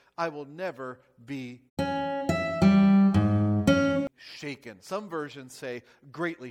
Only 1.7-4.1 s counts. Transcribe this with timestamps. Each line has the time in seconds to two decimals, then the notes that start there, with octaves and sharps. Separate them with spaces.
1.79 C#4
2.29 E5
2.62 G3
3.14 G#2
3.67 C#4